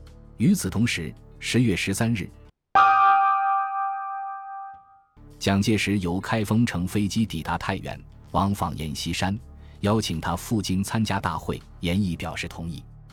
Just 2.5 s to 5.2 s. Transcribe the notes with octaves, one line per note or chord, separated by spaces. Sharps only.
G5 D6 D#6 F6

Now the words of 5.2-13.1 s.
蒋介石由开封乘飞机抵达太原。往访阎锡山，邀请他赴京参加大会，阎毅表示同意。